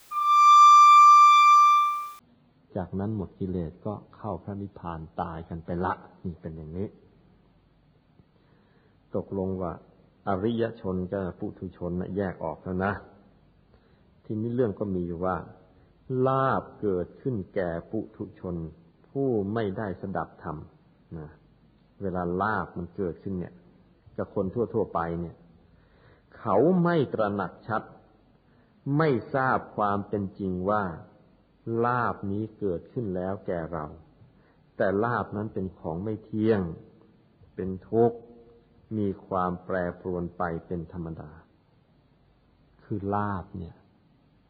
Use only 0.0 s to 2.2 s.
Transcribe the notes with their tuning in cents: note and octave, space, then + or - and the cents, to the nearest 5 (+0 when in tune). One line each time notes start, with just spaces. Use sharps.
D6 +10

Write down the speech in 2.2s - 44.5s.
จากนั้นหมดกิเลสก็เข้าพระนิพพานตายกันไปละนี่เป็นอย่างนี้ตกลงว่าอริยชนกับปุถุชนนะแยกออกแล้วนะทีนี้เรื่องก็มีอยู่ว่าลาบเกิดขึ้นแก่ปุถุชนผู้ไม่ได้สดับธรรมนะเวลาลาบมันเกิดขึ้นเนี่ยกับคนทั่ว ๆ ไปเนี่ยเขาไม่ตระหนักชัดไม่ทราบความเป็นจริงว่าลาบนี้เกิดขึ้นแล้วแก่เราแต่ลาบนั้นเป็นของไม่เที่ยงเป็นทุกข์มีความแปรปรวนไปเป็นธรรมดาคือลาบเนี่ย